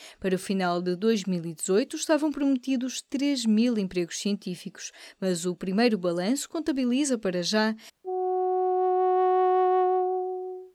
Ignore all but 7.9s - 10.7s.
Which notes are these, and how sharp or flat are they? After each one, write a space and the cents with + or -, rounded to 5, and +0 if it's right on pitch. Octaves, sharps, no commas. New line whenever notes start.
F#4 -5